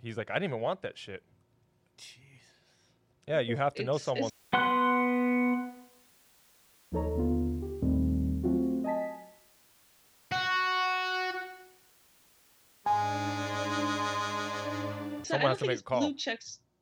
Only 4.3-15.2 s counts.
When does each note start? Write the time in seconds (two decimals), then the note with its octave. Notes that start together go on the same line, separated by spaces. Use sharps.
4.53 B3 F#5 C6 F#6
6.92 D#2 F3 D#4 A4 C#5 A#5
7.15 D#2 D3 B3 F4
7.62 G4
7.82 D#2 A#2 D#3 G3 A3 C4
8.43 F#3 A3 C4 F4 F#4
8.84 D#5 G#5 A5 B6
10.32 F#4
12.86 G#2 G#3 D4 D5 G#5